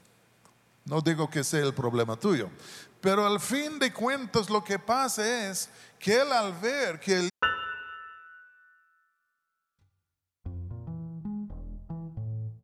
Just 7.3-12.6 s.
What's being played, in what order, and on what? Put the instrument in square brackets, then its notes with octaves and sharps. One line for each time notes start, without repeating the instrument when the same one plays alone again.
[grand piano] E6 F#6 A6 F7
[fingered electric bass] F2
A#2
E3
G#3
E1
E3
A2